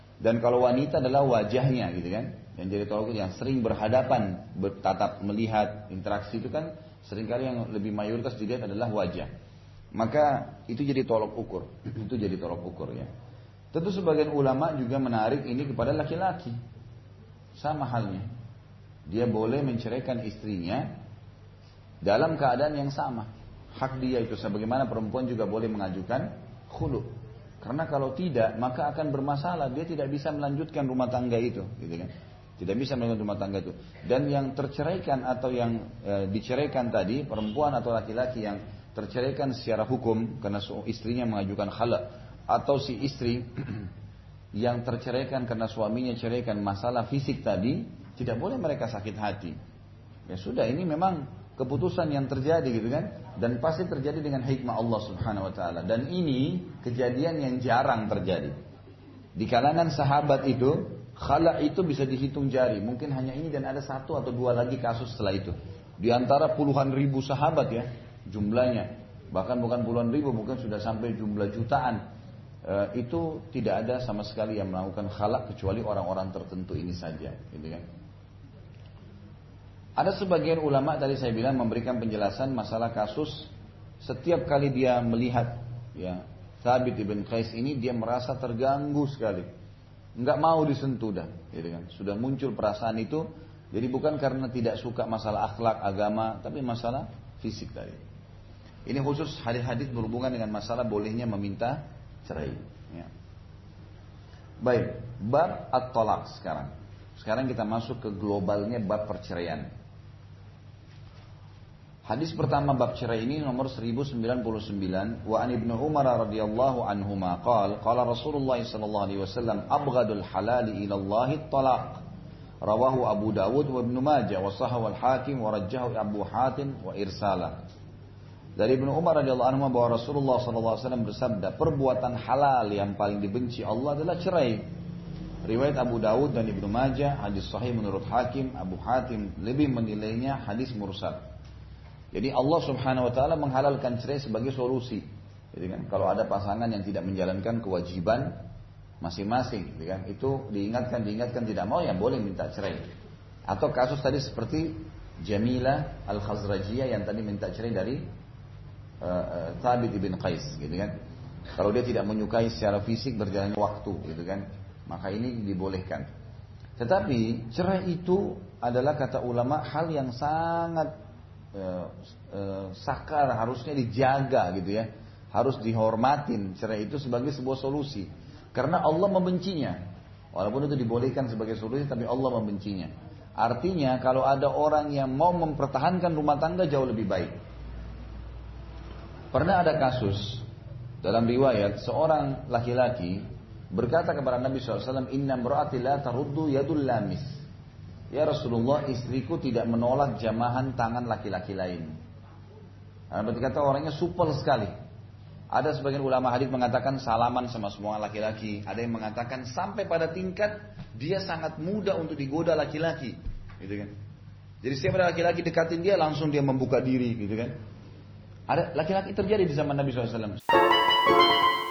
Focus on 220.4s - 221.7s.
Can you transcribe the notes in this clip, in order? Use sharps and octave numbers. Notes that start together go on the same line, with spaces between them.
A#5
F4 A4 C#5 A5
B5
B5
F4 A4 C#5 C#6
C6
B5
C6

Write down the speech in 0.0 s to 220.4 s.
Dan kalau wanita adalah wajahnya, gitu kan? Yang jadi tolak yang sering berhadapan, bertatap melihat, interaksi itu kan sering kali yang lebih mayoritas dilihat adalah wajah. Maka itu jadi tolok ukur, itu jadi tolok ukur ya. Tentu sebagian ulama juga menarik ini kepada laki-laki. Sama halnya. Dia boleh menceraikan istrinya dalam keadaan yang sama. Hak dia itu sebagaimana perempuan juga boleh mengajukan khulu. Karena kalau tidak maka akan bermasalah. Dia tidak bisa melanjutkan rumah tangga itu, gitu kan? Tidak bisa melanjutkan rumah tangga itu. Dan yang terceraikan atau yang e, diceraikan tadi perempuan atau laki-laki yang terceraikan secara hukum karena istrinya mengajukan khala atau si istri yang terceraikan karena suaminya ceraikan masalah fisik tadi tidak boleh mereka sakit hati. Ya sudah ini memang keputusan yang terjadi gitu kan? Dan pasti terjadi dengan hikmah Allah Subhanahu wa taala. Dan ini kejadian yang jarang terjadi. Di kalangan sahabat itu khala itu bisa dihitung jari. Mungkin hanya ini dan ada satu atau dua lagi kasus setelah itu. Di antara puluhan ribu sahabat ya jumlahnya. Bahkan bukan puluhan ribu mungkin sudah sampai jumlah jutaan e, itu tidak ada sama sekali yang melakukan khalak kecuali orang-orang tertentu ini saja gitu kan ada sebagian ulama tadi saya bilang memberikan penjelasan masalah kasus setiap kali dia melihat ya Thabit ibn Qais ini dia merasa terganggu sekali. Nggak mau disentuh dah, gitu kan. Sudah muncul perasaan itu, jadi bukan karena tidak suka masalah akhlak agama, tapi masalah fisik tadi. Ini khusus hadis-hadis berhubungan dengan masalah bolehnya meminta cerai. Ya. Baik, bab at-tolak sekarang. Sekarang kita masuk ke globalnya bab perceraian. Hadis pertama bab cerai ini nomor 1099 wa an ibnu Umar radhiyallahu anhuma qala qala Rasulullah sallallahu alaihi wasallam abghadul halali ila Allah talaq rawahu Abu Dawud wa Ibnu Majah wa sahahu al-Hakim wa rajjahu Abu Hatim wa irsala dari Ibnu Umar radhiyallahu anhu bahwa Rasulullah sallallahu alaihi wasallam bersabda perbuatan halal yang paling dibenci Allah adalah cerai riwayat Abu Dawud dan Ibnu Majah hadis sahih menurut Hakim Abu Hatim lebih menilainya hadis mursal jadi Allah Subhanahu wa taala menghalalkan cerai sebagai solusi. Jadi kan kalau ada pasangan yang tidak menjalankan kewajiban masing-masing, gitu kan, itu diingatkan diingatkan tidak mau ya boleh minta cerai. Atau kasus tadi seperti Jamila Al-Khazrajiyah yang tadi minta cerai dari uh, Thabit ibn Qais, gitu kan. Kalau dia tidak menyukai secara fisik berjalan waktu, gitu kan, maka ini dibolehkan. Tetapi cerai itu adalah kata ulama hal yang sangat Eh, eh, sakar harusnya dijaga gitu ya. Harus dihormatin cerai itu sebagai sebuah solusi. Karena Allah membencinya. Walaupun itu dibolehkan sebagai solusi tapi Allah membencinya. Artinya kalau ada orang yang mau mempertahankan rumah tangga jauh lebih baik pernah ada kasus dalam riwayat seorang laki-laki berkata kepada Nabi SAW inna berarti la taruddu yadul lamis Ya Rasulullah istriku tidak menolak jamahan tangan laki-laki lain. Nah, berarti kata orangnya supel sekali. Ada sebagian ulama hadis mengatakan salaman sama semua laki-laki. Ada yang mengatakan sampai pada tingkat dia sangat mudah untuk digoda laki-laki, gitu kan? Jadi setiap ada laki-laki dekatin dia langsung dia membuka diri, gitu kan? Ada laki-laki terjadi di zaman Nabi SAW.